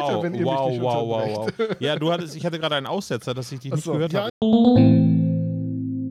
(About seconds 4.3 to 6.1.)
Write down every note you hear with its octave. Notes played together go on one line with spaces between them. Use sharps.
A3
A#3
B3
A2 E3 C4